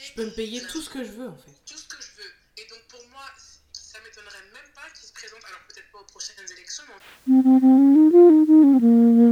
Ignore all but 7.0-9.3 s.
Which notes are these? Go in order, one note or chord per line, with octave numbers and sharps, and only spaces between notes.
C4
C4
C4
C#4
D#4
F4
D#4
D#4
C#4
C4
A#3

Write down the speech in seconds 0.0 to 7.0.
Je peux me payer tout ce que je veux, en fait. Tout ce que je veux. Et donc, pour moi, ça m'étonnerait même pas qu'il se présente, alors peut-être pas aux prochaines élections, mais en